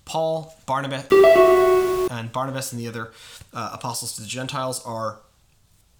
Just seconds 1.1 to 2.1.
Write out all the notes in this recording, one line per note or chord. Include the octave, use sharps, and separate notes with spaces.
G4
E5
F#4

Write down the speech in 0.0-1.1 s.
Paul, Barnabas,